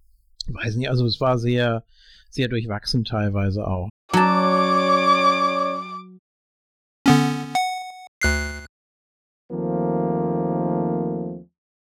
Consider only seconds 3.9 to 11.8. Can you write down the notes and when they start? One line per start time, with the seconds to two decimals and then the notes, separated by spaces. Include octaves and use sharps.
4.13 F#3 C#4 C#5 D5 A5 D6
7.06 D3 B3 C#4
7.55 F#5
8.21 D2 F#6 C7
9.51 D#2 D#3 F3 A3 A#3 C4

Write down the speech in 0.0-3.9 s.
Weiß nicht, also es war sehr, sehr durchwachsen teilweise auch.